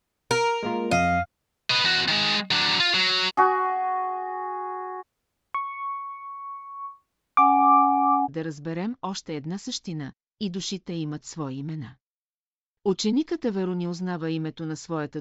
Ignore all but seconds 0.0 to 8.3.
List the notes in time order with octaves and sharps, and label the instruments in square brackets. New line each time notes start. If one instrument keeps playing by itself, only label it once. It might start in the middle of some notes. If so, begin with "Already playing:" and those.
[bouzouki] A#4
[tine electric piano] G#3 A#3 F4
[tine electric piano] F2 [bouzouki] D#5 [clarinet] F5
[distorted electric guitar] B4 D#5
E2 F#4
D#3 G#3
F#3 D4
F4
F#3
[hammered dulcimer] F#4 G#4
[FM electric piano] C#6
[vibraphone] C#4 F#5 G#5 [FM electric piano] D6